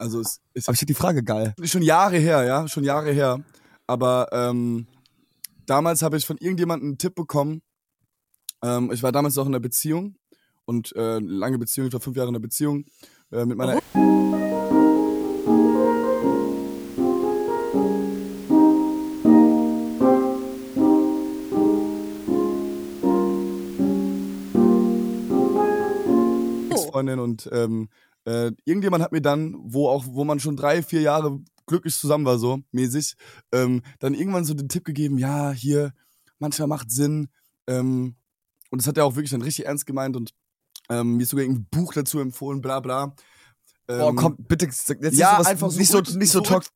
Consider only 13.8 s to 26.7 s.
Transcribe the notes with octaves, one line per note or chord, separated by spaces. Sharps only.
G3 C4 D#4 G4 G#5
D#5
A#4
C4 D#4 G4 A#4
G#4
G4
A#3 D#4 G4 G#4
A#4
C5
A#4
C5
G#3 C#4 F4 A#4
C4 F4 G4
G#4
A#4
G3 C#4 G4 G#4
C4 D#4 G4
A#3 D#4 G4 D#5
C4 G4 C5
C4 D#4 G4
G#3 D#4 G4
G#3 C#4 F4
G3 C#4 F4 A#4
G3 C#4 G4
G3 A#3 F4 G4
G#3 C4 F4 G4
G#4
G4
A#3 C#4 F4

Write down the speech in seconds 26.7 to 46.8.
Ex-Freundin und ähm, äh, irgendjemand hat mir dann, wo auch, wo man schon drei, vier Jahre glücklich zusammen war, so mäßig, ähm, dann irgendwann so den Tipp gegeben, ja, hier, manchmal macht Sinn. Ähm, und das hat er auch wirklich dann richtig ernst gemeint und ähm, mir ist sogar ein Buch dazu empfohlen, bla bla. Boah, komm, bitte, jetzt ja, sowas einfach nicht so, ult- nicht so toxisch.